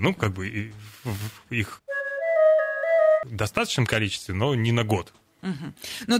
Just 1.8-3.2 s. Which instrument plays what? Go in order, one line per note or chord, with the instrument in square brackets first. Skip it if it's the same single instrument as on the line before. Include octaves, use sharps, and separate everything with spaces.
[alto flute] C#5
C#5
E5
D#5
C#5
E5
D#5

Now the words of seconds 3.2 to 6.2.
в достаточном количестве, но не на год. Угу. Ну,